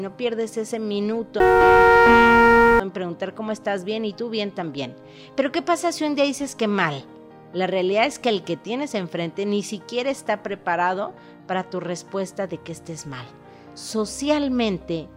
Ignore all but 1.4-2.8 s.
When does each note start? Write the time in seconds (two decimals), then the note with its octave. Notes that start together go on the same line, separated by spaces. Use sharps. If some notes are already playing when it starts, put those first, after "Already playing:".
Already playing: F#4 A#4
1.61 F#4
2.06 A#3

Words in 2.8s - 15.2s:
en preguntar cómo estás bien y tú bien también. Pero ¿qué pasa si un día dices que mal? La realidad es que el que tienes enfrente ni siquiera está preparado para tu respuesta de que estés mal. Socialmente